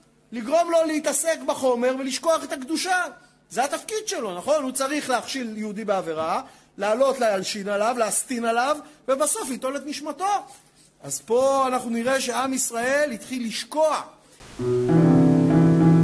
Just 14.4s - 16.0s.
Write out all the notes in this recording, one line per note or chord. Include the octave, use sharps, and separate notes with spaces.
B2
E3
D3
C3
E3
E3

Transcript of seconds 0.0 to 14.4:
לגרום לו להתעסק בחומר ולשכוח את הקדושה. זה התפקיד שלו, נכון? הוא צריך להכשיל יהודי בעבירה, לעלות להלשין עליו, להסטין עליו, ובסוף ליטול את נשמתו. אז פה אנחנו נראה שעם ישראל התחיל לשקוע.